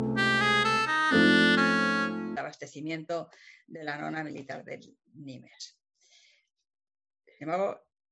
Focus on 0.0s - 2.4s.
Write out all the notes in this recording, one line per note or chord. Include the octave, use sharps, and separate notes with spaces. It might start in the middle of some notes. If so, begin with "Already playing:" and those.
Already playing: C#2 C3 A3
G4
G#4
A4
D#4
G#2 F3 A3 C4 D4
C#4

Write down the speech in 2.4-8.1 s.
abastecimiento de la nona militar del Nimes. Sin embargo,